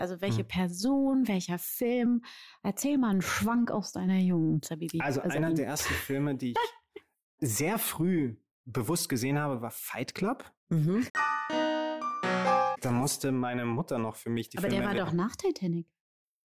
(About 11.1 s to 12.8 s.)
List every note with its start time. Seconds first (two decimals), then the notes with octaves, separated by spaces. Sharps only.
11.15 A5 D6 D#6 F#6 A#6
11.50 B3 D#4
12.02 D6
12.23 B2 F#3
12.45 C5 G5 G#5 D6